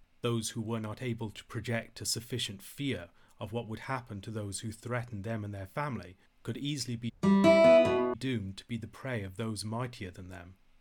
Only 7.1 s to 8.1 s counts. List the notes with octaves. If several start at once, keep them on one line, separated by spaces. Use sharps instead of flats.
G3
E4
B3
B2